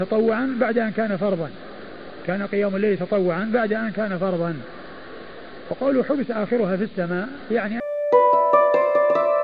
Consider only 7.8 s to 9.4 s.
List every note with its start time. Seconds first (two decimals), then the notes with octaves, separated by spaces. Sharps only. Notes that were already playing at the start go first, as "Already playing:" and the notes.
Already playing: D5
8.12 B4
8.33 E5
8.53 D5
8.74 C5
8.95 D5
9.10 D5
9.15 E5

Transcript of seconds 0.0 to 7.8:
تطوعا بعد أن كان فرضا. كان قيام الليل تطوعا بعد أن كان فرضا. وقوله حبس آخرها في السماء يعني